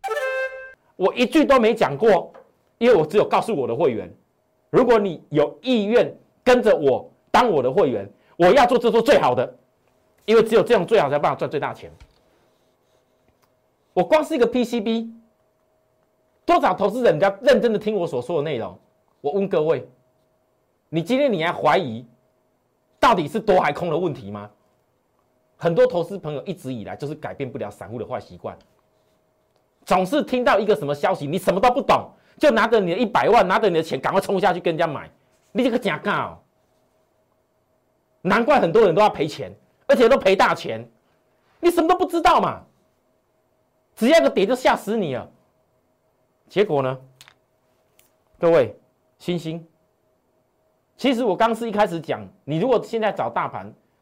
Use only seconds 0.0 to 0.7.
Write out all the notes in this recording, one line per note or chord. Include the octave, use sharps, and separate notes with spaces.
G5
A4
D5
C5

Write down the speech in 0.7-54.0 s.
我一句都没讲过，因为我只有告诉我的会员，如果你有意愿跟着我当我的会员，我要做这做最好的，因为只有这样最好才办法赚最大钱。我光是一个 PCB，多少投资人家认真的听我所说的内容？我问各位。你今天你还怀疑到底是多还空的问题吗？很多投资朋友一直以来就是改变不了散户的坏习惯，总是听到一个什么消息，你什么都不懂，就拿着你的一百万，拿着你的钱，赶快冲下去跟人家买，你这个假告，难怪很多人都要赔钱，而且都赔大钱，你什么都不知道嘛，只要个跌就吓死你了，结果呢？各位，星星。其实我刚是一开始讲，你如果现在找大盘，